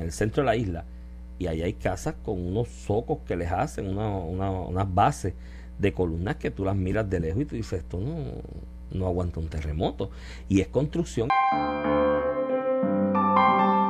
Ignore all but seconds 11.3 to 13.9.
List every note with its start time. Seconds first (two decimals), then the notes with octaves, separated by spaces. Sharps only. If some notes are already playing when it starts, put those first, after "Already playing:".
Already playing: G5 C6
11.52 D2
11.84 D2
12.17 C4
12.50 C4
12.83 G2
13.15 C4 A5 D6
13.36 G5 C6
13.48 G3
13.58 A5 D6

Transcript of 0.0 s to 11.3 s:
en el centro de la isla, y ahí hay casas con unos socos que les hacen, una, una, unas bases de columnas que tú las miras de lejos y tú dices, esto no, no aguanta un terremoto. Y es construcción